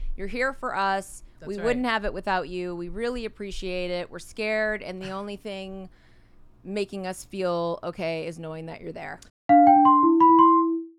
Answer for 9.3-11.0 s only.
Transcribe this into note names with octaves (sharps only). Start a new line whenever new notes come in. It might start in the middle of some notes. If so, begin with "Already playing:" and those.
D4 F5
G5
D4
C6
E4
B5
E4
C6